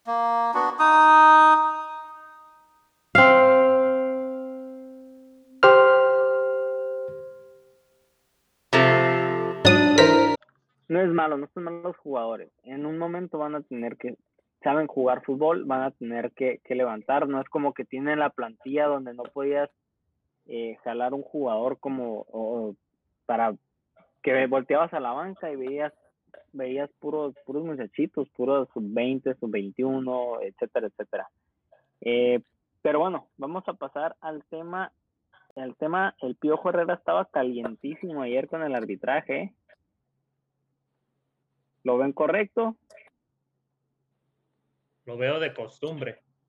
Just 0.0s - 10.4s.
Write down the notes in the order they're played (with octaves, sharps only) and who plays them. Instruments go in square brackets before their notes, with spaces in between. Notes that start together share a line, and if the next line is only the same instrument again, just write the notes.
[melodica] A#3
B3 D4 F#4
D#4 D#6
[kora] C4 F5
[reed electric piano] G4 C5 F6
[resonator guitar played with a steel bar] C3 F3 A3
[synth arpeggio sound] G#2 F#3 D#6 [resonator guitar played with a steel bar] D4
[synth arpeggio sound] E3 C5 B6 [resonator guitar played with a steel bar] A#4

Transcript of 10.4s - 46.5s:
no es malo, no son malos los jugadores. En un momento van a tener que, saben jugar fútbol, van a tener que, que levantar. No es como que tienen la plantilla donde no podías eh, jalar un jugador como para que volteabas a la banca y veías veías puros puros muchachitos, puros sub 20, sub 21, etcétera, etcétera. Eh, pero bueno, vamos a pasar al tema el tema el Piojo Herrera estaba calientísimo ayer con el arbitraje. ¿Lo ven correcto? Lo veo de costumbre.